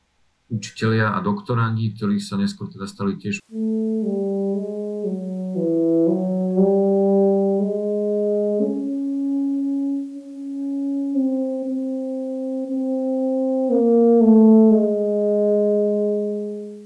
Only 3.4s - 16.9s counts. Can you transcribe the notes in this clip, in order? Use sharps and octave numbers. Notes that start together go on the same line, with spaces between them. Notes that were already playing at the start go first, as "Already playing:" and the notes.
A3
G3
G#3
F#3
E3
F#3
G3
G#3
C#4
C#4
C4
C4
C4
A#3
A3
G#3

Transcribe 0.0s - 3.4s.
učitelia a doktorandi, ktorí sa neskôr teda stali tiež